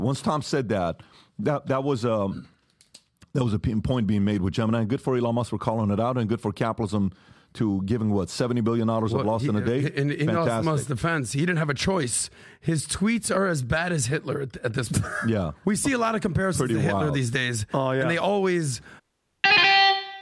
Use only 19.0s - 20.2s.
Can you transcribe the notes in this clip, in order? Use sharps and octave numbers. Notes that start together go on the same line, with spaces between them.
G4
G#4
F4
G4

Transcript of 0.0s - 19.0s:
Once Tom said that, that that was um, that was a p- point being made with Gemini. Good for Elon Musk for calling it out, and good for capitalism to giving what seventy billion dollars of Well, loss he- in a day. In, in Elon Fantastic. Musk's defense, he didn't have a choice. His tweets are as bad as Hitler at, at this point. Yeah. we see a lot of comparisons Pretty to Hitler wild. these days. Oh, yeah. and they always